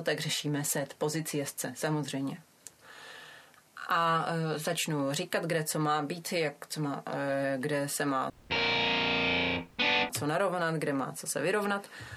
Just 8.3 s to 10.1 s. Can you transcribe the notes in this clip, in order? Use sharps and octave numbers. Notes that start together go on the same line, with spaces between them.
F2 A#4
B3 D4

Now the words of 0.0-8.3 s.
tak řešíme set pozici jezdce, samozřejmě. A e, začnu říkat, kde co má být, jak co má, e, kde se má